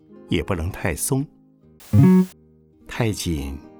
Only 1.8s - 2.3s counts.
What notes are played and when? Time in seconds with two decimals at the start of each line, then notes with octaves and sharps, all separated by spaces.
1.93 G#2
1.98 C#3
2.03 F#3